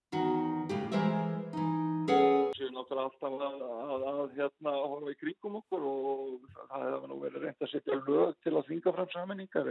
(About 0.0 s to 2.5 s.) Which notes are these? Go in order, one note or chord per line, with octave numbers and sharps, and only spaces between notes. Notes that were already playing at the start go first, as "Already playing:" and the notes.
E2 D#3 F#4
A2 C#3 G4
E3 G#3 A#4 C5 D#5 E5
E3 D#4
C#4 G#4 A4 B4 C#5 F#5